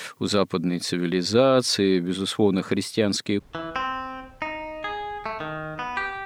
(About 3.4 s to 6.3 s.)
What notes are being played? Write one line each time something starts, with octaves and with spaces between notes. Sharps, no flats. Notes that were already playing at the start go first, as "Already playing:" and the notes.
E3
C4
D#4
G#4
A3
D#3
B3
G4